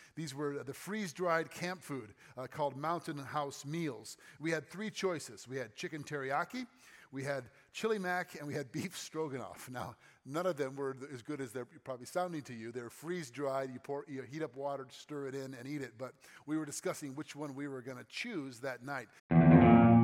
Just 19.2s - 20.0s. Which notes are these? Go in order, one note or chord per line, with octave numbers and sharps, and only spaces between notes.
E2
E2
F2
A#2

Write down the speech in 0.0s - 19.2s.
These were the freeze dried camp food uh, called Mountain House Meals. We had three choices we had chicken teriyaki, we had chili mac, and we had beef stroganoff. Now, none of them were as good as they're probably sounding to you. They're freeze dried, you, pour, you heat up water, stir it in, and eat it. But we were discussing which one we were going to choose that night.